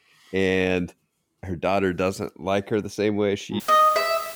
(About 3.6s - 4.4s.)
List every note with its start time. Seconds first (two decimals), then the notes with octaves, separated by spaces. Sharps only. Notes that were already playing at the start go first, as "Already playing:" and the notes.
3.68 D#5
3.96 E5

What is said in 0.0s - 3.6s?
and her daughter doesn't like her the same way she Mhm.